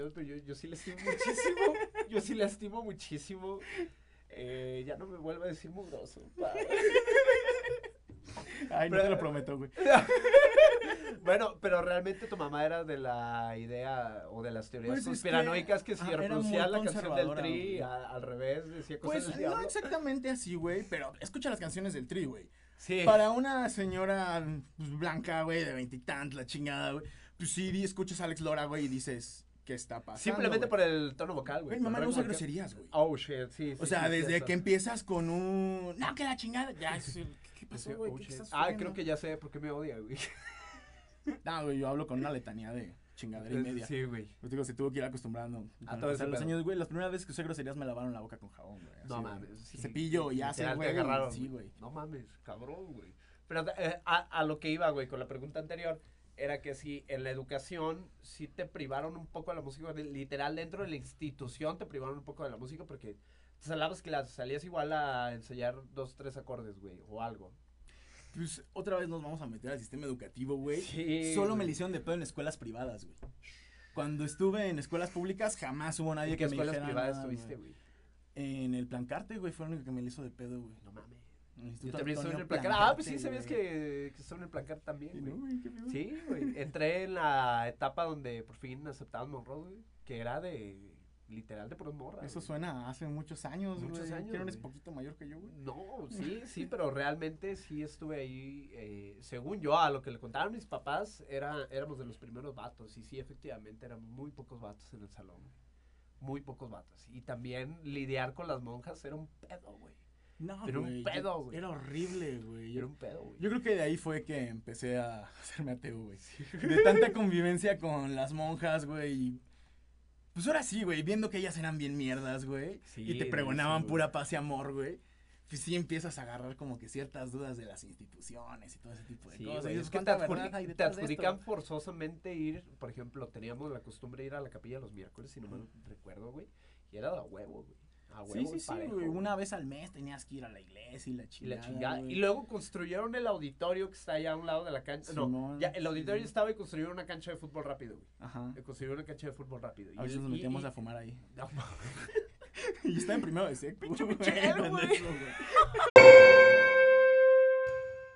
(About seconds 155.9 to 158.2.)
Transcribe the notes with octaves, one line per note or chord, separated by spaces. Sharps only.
C5 C#7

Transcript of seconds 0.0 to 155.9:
odia, pero yo, yo sí la estimo muchísimo. yo sí la estimo muchísimo. Eh, ya no me vuelva a decir mugroso. pa. Ay, no Pero- te lo prometo, güey. bueno, pero realmente tu mamá era de la idea o de las teorías Pues es conspiranoicas que, si ah, la canción del tri a- al revés, decía cosas Pues del no exactamente así, güey, pero escucha las canciones del tri, güey. Sí. Para una señora pues, blanca, güey, de veintitantos, la chingada, güey. Pues sí, escuchas a Alex Lora, güey, y dices, ¿qué está pasando? Simplemente por el tono vocal, güey. Mi mamá no usa que- groserías, güey. Oh, shit, sí. O sea, sí, desde que empiezas con un... No, que la chingada. Ya, ¿qué Sí, pasó, güey? oh, ¿Qué Ah, creo que ya sé por qué me odia, güey. No, güey, yo hablo con una letanía de chingadera y media. Sí, güey. Digo, se tuvo que ir acostumbrando. A Con todo pasar ese los años, güey, las primeras veces que usé groserías me lavaron la boca con jabón, güey. así, No mames. sí. Cepillo y te güey. agarraron, Sí, güey. No mames, cabrón, güey. Pero eh, a, a lo que iba, güey, con la pregunta anterior, era que si en la educación sí te privaron un poco de la música, literal dentro de la institución te privaron un poco de la música porque te salabas clases, salías igual a enseñar dos, tres acordes, güey, o algo. Pues otra vez nos vamos a meter al sistema educativo, güey. Sí, Solo me le hicieron de pedo en escuelas privadas, güey. Cuando estuve en escuelas públicas, jamás hubo nadie ¿En qué que me escuelas dijera privadas nada, estuviste, güey. En el Plancarte, güey, fue el único que me le hizo de pedo, güey. No mames. Yo también estuve en el placar. Ah, pues sí, Plancarte, sabías que, que estuve en el placar también, güey. ¿no? ¿Qué? Sí, güey. Entré en la etapa donde por fin aceptaban Monroe, güey. Que era de. Literal de puras morras. Eso güey. suena hace muchos años, güey. Muchos años, Que eres güey. poquito mayor que yo, güey. No, sí, sí, pero realmente sí estuve ahí. eh, según yo, a lo que le contaron mis papás, era, éramos de los primeros vatos. Y sí, efectivamente, eran muy pocos vatos en el salón. Muy pocos vatos. Y también lidiar con las monjas era un pedo, güey. No, Era un güey, pedo, güey. Era horrible, güey. Era un pedo, güey. Yo creo que de ahí fue que empecé a hacerme ateo, güey. De tanta convivencia con las monjas, güey. y, Pues ahora sí, güey, viendo que ellas eran bien mierdas, güey. Sí, y te pregonaban pura paz y amor, güey. Pues sí empiezas a agarrar como que ciertas dudas de las instituciones y todo ese tipo de Sí, cosas. Y es que te, ¿cuánta adjudi- verdad hay te adjudican forzosamente ir, por ejemplo, teníamos la costumbre de ir a la capilla los miércoles, si no me recuerdo, güey, y era de huevo, güey. A huevo Sí, sí, sí, güey. Una vez al mes tenías que ir a la iglesia y la Y chingada. la chingada. güey. Y luego construyeron el auditorio que está allá a un lado de la cancha. no, ya el auditorio sí. estaba y construyeron una cancha de fútbol rápido, güey. Ajá. Eh, Construyeron una cancha de fútbol rápido. Y A veces el- nos metíamos y- a fumar ahí. No, Y estaba en primero de seco. Pinche güey,